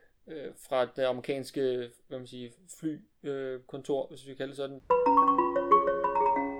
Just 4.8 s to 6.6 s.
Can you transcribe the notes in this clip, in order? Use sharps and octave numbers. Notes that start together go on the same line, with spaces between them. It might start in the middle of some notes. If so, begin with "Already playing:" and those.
B4 B5
C#4 A#5
C#6
C#4
C#6
F4 B5
C#5
G#4 C#6
C#5
C#5 B5
A#5
G#4
A#5
C#4 F5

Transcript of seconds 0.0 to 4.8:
øh, fra det amerikanske hvad man siger, flykontor, øh, kontor, hvis vi kalder det sådan,